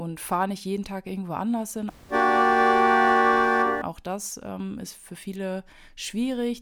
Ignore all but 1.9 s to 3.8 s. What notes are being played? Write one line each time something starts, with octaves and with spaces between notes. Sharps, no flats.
A#3 D4 F#4 G4 D5